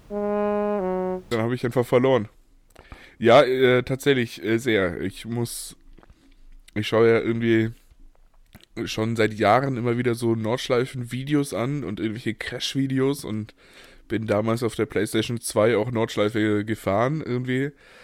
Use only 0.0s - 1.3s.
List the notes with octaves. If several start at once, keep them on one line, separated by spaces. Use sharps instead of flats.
G#3
F#3